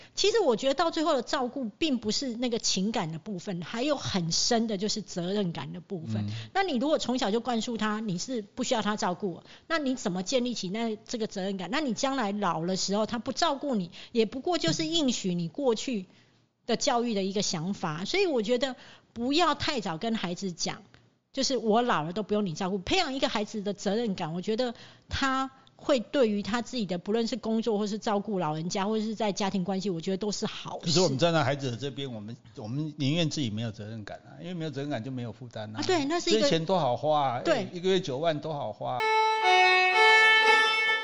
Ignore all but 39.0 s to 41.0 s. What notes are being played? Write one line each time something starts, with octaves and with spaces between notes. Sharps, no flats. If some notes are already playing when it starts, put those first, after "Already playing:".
Already playing: A4
F#4
A4
A4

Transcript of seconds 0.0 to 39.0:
其实我觉得到最后的照顾，并不是那个情感的部分，还有很深的就是责任感的部分。那你如果从小就灌输他，你是不需要他照顾，那你怎么建立起那这个责任感？那你将来老的时候，他不照顾你，也不过就是应许你过去的教育的一个想法。所以我觉得不要太早跟孩子讲，就是我老了都不用你照顾。培养一个孩子的责任感，我觉得他。会对于他自己的不论是工作或是照顾老人家，或者是在家庭关系，我觉得都是好事。可是我们站在孩子的这边，我们我们宁愿自己没有责任感啊，因为没有责任感就没有负担啊。对，那是一个钱多好花，啊对，一个月九万多好花。